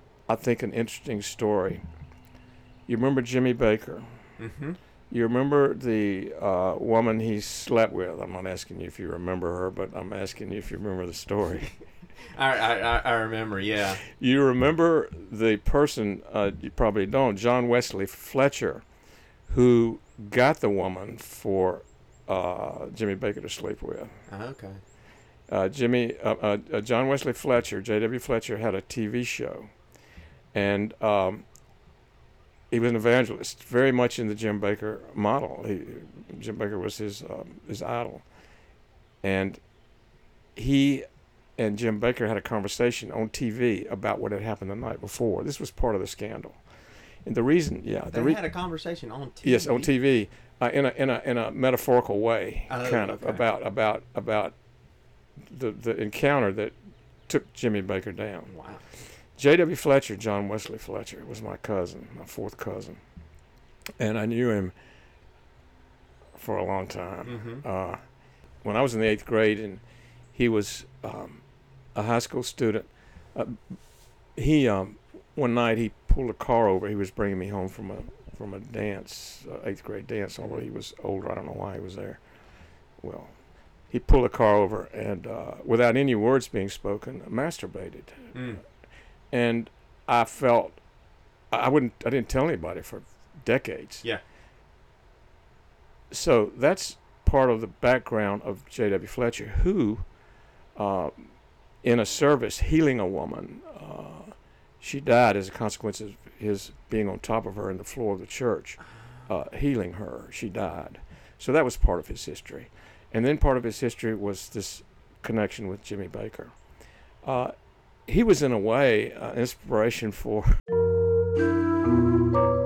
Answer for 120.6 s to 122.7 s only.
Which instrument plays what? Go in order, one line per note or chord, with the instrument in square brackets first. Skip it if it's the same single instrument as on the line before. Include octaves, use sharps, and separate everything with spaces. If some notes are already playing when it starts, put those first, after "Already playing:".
[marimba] F#2 F3 [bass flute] A#4
[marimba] D4 G6 [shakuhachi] E4
[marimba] E2 A#2 B3 [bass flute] F4
[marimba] B4 A#5 D6 [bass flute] C#5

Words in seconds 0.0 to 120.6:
I think, an interesting story. You remember Jimmy Bakker? Mm-hmm. You remember the uh, woman he slept with? I'm not asking you if you remember her, but I'm asking you if you remember the story. I, I I- remember. Yeah. You remember the person, uh, you probably don't, John Wesley Fletcher, who got the woman for uh, Jimmy Bakker to sleep with. Okay. Uh, Jimmy, uh, uh, uh, John Wesley Fletcher, J.W. Fletcher, had a TV show, and um, he was an evangelist, very much in the Jim Bakker model. He, Jim Bakker was his um, his idol, and he and Jim Bakker had a conversation on TV about what had happened the night before. This was part of the scandal, and the reason, yeah, the They re- had a conversation on TV. Yes, on TV, uh, in a in a in a metaphorical way, Oh, kind of okay. about about about the the encounter that took Jimmy Bakker down. Wow. J.W. Fletcher, John Wesley Fletcher, was my cousin, my fourth cousin, and I knew him for a long time. Mm-hmm. Uh, when I was in the eighth grade, and he was um, a high school student, uh, he um, one night he pulled a car over. He was bringing me home from a from a dance, uh, eighth grade dance. Although he was older, I don't know why he was there. Well, he pulled a car over and, uh, without any words being spoken, masturbated, Mm. And I felt I wouldn't. I didn't tell anybody for decades. Yeah. So that's part of the background of J.W. Fletcher, who, uh, in a service healing a woman, uh, she died as a consequence of his being on top of her in the floor of the church, uh, healing her. She died. So that was part of his history. And then part of his history was this connection with Jimmy Bakker. He was, in a way, uh, inspiration for